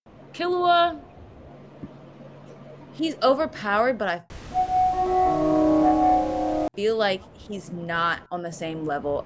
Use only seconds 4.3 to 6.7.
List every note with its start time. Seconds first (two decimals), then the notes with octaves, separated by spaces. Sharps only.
4.51 F#5
4.75 G5
4.93 F#4
5.06 E5
5.25 D#3
5.49 G3
5.65 C#4
5.80 F#5
6.03 C5
6.22 F4
6.37 D#4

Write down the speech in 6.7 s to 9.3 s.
feel like he's not on the same level